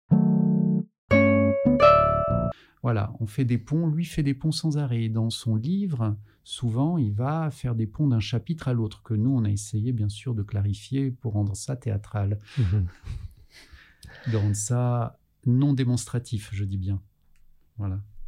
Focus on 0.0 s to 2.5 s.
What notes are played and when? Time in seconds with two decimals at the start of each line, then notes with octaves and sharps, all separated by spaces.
0.11 D#3 F#3 A3
1.11 G2 A3 C#4 C#5
1.65 D2 B3
1.80 D1 D5 E5
2.28 D1 A#1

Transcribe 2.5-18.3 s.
voilà, on fait des ponts. Lui fait des ponts sans arrêt. Et dans son livre, souvent, il va faire des ponts d'un chapitre à l'autre que nous, on a essayé bien sûr de clarifier pour rendre ça théâtral Mhm. de rendre ça non démonstratif, je dis bien. Voilà.